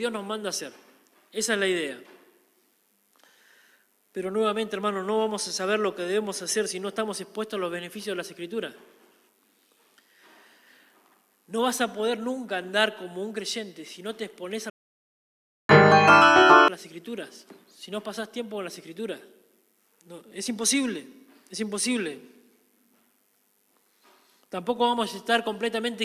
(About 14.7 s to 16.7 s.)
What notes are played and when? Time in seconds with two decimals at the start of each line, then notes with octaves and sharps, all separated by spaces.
15.69 G#2 D#3 G3 A6
15.92 G5 C#6
16.08 D4 E4 C#6 F6 E7
16.22 E6 F#6
16.36 F#4
16.49 D4 F4 A4